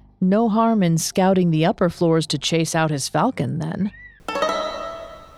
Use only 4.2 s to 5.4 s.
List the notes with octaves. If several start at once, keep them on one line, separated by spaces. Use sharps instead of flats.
A4
C#5
D#5
E5